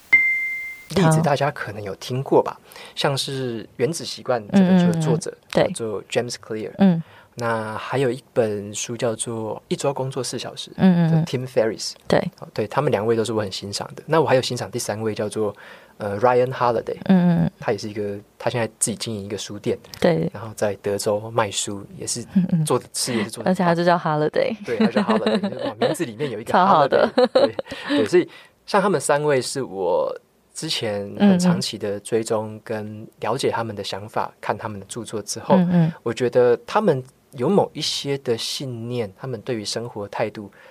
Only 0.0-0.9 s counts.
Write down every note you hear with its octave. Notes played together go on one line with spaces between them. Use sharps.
C7